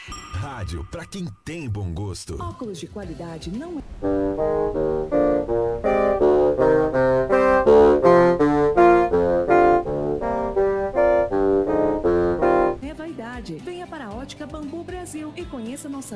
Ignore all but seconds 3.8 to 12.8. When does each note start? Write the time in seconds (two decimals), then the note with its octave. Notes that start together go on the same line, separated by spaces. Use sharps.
4.03 G2
4.38 D#3 G#3
4.74 D#2
5.11 D3 F3 A#3 D4
5.47 A#2
5.84 G#3 C4 G4 D5
6.20 D2
6.57 C3 D#3
6.93 C3
7.30 G3 C4 G4 C5
7.66 D2
8.02 C3 F3
8.39 D3
8.76 F3 A#3 F4
9.11 F2
9.48 D3 G3 C4 F4
9.85 D2
10.21 C3 G3 A#3
10.57 G3
10.93 C4 F4 A#4 D5
11.31 G2
11.67 D3 F3 G#3 D#4
12.04 F2
12.39 D#3 G3 C4 F4